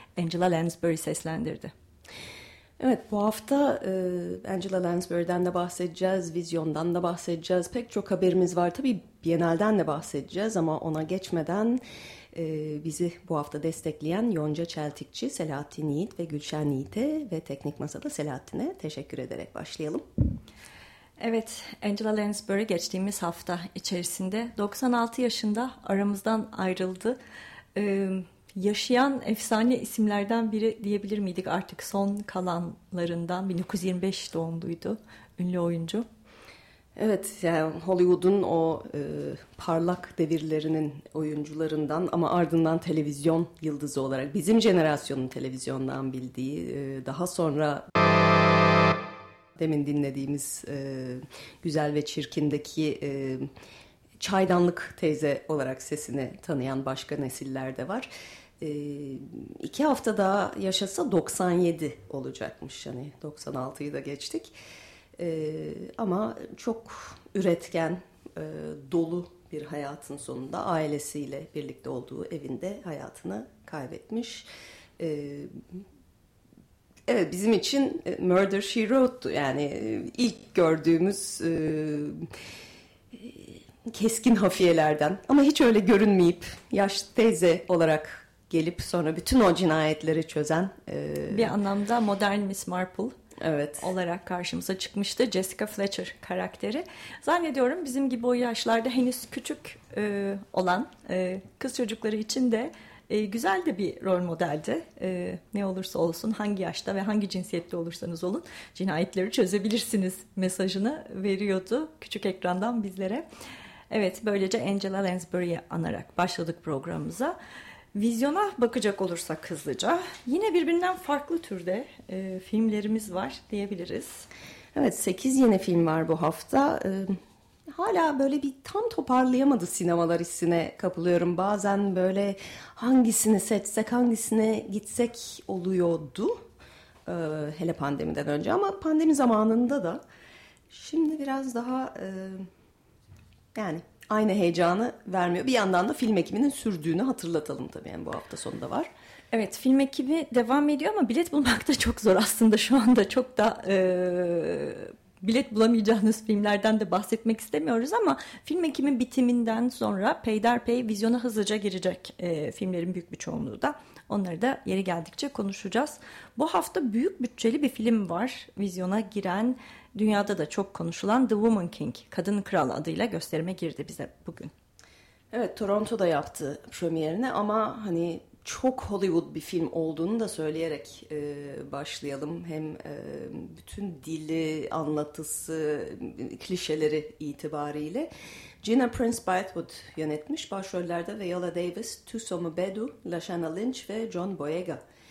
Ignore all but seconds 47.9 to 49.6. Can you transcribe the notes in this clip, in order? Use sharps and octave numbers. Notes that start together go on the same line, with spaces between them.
G2 E3 A4 C5 D#5 D6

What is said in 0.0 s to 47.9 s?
Angela Lansbury seslendirdi. Evet bu hafta e, Angela Lansbury'den de bahsedeceğiz, Vizyon'dan da bahsedeceğiz. Pek çok haberimiz var. Tabii Biennale'den de bahsedeceğiz ama ona geçmeden e, bizi bu hafta destekleyen Yonca Çeltikçi, Selahattin Yiğit ve Gülşen Yiğit'e ve Teknik Masa'da Selahattin'e teşekkür ederek başlayalım. Evet, Angela Lansbury geçtiğimiz hafta içerisinde 96 yaşında aramızdan ayrıldı. Ee, yaşayan efsane isimlerden biri diyebilir miydik artık son kalanlarından 1925 doğumluydu ünlü oyuncu. Evet yani Hollywood'un o e, parlak devirlerinin oyuncularından ama ardından televizyon yıldızı olarak bizim jenerasyonun televizyondan bildiği e, daha sonra